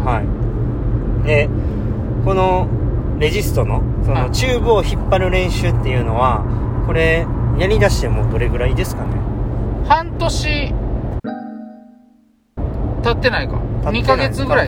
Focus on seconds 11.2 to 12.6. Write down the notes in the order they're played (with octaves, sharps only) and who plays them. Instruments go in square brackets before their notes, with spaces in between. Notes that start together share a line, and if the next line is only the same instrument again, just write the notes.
[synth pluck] A3 B3 D4 D#5 F#5 G5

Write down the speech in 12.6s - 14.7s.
経ってないか。2経ってないヶ月ぐらい。